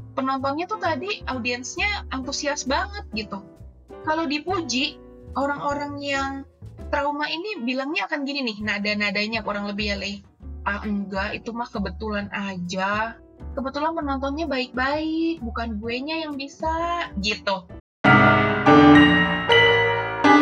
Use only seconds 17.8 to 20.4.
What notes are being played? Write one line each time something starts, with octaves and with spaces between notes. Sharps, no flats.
C2 G#2 C3 F#5 F6 B6
E2 D3 D4 G5 D6
A#1 A#6 F7
A1 A#4 B6 F#7
D4 G4 G#4 G#5